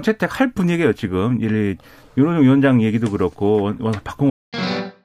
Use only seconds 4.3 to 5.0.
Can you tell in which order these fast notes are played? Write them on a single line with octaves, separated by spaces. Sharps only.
A#3 F#3 B3 G3